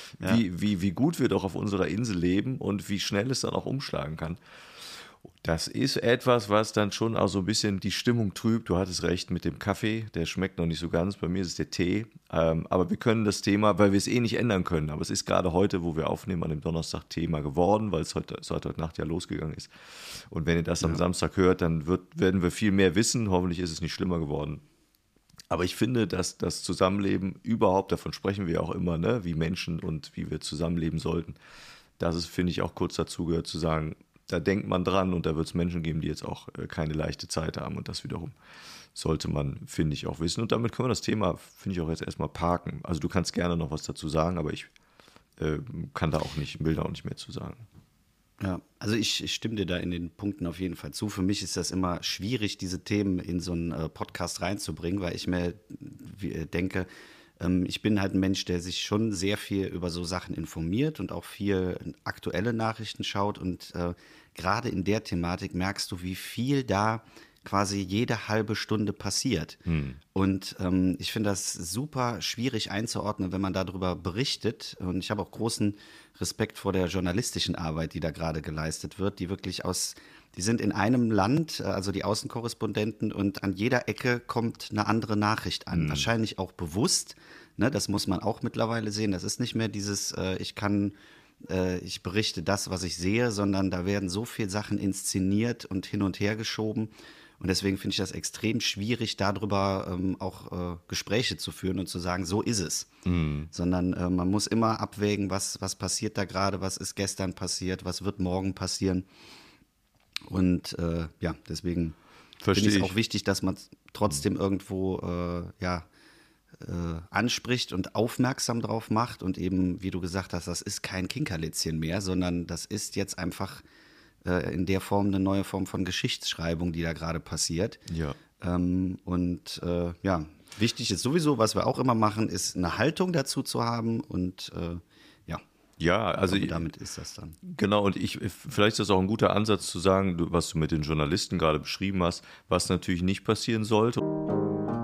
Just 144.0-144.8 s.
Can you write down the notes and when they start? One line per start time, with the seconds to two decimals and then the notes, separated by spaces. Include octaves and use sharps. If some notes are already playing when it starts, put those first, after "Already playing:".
Already playing: D#3 G3
144.29 G#2 D#3 G3
144.68 A#2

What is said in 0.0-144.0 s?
wie, wie, wie gut wir doch auf unserer Insel leben und wie schnell es dann auch umschlagen kann. Das ist etwas, was dann schon auch so ein bisschen die Stimmung trübt. Du hattest recht mit dem Kaffee, der schmeckt noch nicht so ganz. Bei mir ist es der Tee. Ähm, aber wir können das Thema, weil wir es eh nicht ändern können. Aber es ist gerade heute, wo wir aufnehmen, an dem Donnerstag Thema geworden, weil es heute, seit heute Nacht ja losgegangen ist. Und wenn ihr das am Samstag hört, dann wird, werden wir viel mehr wissen. Hoffentlich ist es nicht schlimmer geworden. Aber ich finde, dass das Zusammenleben überhaupt, davon sprechen wir ja auch immer, ne, wie Menschen und wie wir zusammenleben sollten. Das ist, finde ich, auch kurz dazu gehört zu sagen, da denkt man dran und da wird es Menschen geben, die jetzt auch äh, keine leichte Zeit haben und das wiederum sollte man, finde ich, auch wissen. Und damit können wir das Thema, finde ich, auch jetzt erstmal parken. Also du kannst gerne noch was dazu sagen, aber ich äh, kann da auch nicht, will da auch nicht mehr zu sagen. Ja, also ich, ich stimme dir da in den Punkten auf jeden Fall zu. Für mich ist das immer schwierig, diese Themen in so einen äh, Podcast reinzubringen, weil ich mir äh, denke, ähm, ich bin halt ein Mensch, der sich schon sehr viel über so Sachen informiert und auch viel aktuelle Nachrichten schaut. Und äh, gerade in der Thematik merkst du, wie viel da quasi jede halbe Stunde passiert. Und ähm, ich finde das super schwierig einzuordnen, wenn man darüber berichtet. Und ich habe auch großen Respekt vor der journalistischen Arbeit, die da gerade geleistet wird, die wirklich aus, die sind in einem Land, äh, also die Außenkorrespondenten, und an jeder Ecke kommt eine andere Nachricht an. Wahrscheinlich auch bewusst. Ne, das muss man auch mittlerweile sehen. Das ist nicht mehr dieses, äh, ich kann äh, ich berichte das, was ich sehe, sondern da werden so viele Sachen inszeniert und hin und her geschoben. Und deswegen finde ich das extrem schwierig, darüber ähm, auch äh, Gespräche zu führen und zu sagen, so ist es. Sondern äh, man muss immer abwägen, was, was passiert da gerade, was ist gestern passiert, was wird morgen passieren. Und äh, ja, deswegen finde ich es auch wichtig, dass man trotzdem irgendwo äh, ja, äh, anspricht und aufmerksam drauf macht und eben, wie du gesagt hast, das ist kein Kinkerlitzchen mehr, sondern das ist jetzt einfach äh, in der Form eine neue Form von Geschichtsschreibung, die da gerade passiert. Ja. Ähm, und äh, ja, wichtig ist sowieso, was wir auch immer machen, ist eine Haltung dazu zu haben und äh, ja. Ja, also glaube, damit ist das dann. Genau, und ich, vielleicht ist das auch ein guter Ansatz zu sagen, was du mit den Journalisten gerade beschrieben hast, was natürlich nicht passieren sollte.